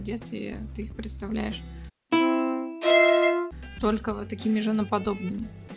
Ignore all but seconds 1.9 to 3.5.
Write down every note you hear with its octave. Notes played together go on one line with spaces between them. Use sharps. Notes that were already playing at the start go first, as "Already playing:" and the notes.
C4 E4
F4 D#5 E5 C7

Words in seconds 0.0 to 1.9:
детстве ты их представляешь